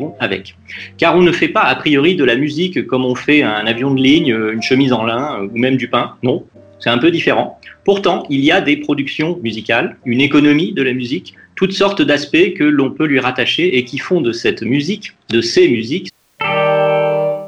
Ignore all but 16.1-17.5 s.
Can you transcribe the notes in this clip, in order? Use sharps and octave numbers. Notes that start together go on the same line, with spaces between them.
D#3 G3 G4 A4 D5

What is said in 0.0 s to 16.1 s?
vont avec. Car on ne fait pas a priori de la musique comme on fait un avion de ligne, une chemise en lin ou même du pain. Non, c'est un peu différent. Pourtant, il y a des productions musicales, une économie de la musique, toutes sortes d'aspects que l'on peut lui rattacher et qui font de cette musique, de ces musiques,